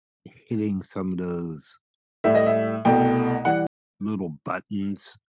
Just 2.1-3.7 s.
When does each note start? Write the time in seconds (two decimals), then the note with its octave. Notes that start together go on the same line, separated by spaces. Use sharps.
2.24 A2 G3 E5
2.35 D#5
2.46 E5
2.85 C2 B2 A3 G5
3.45 E3 G3 F#5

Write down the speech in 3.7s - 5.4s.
little buttons.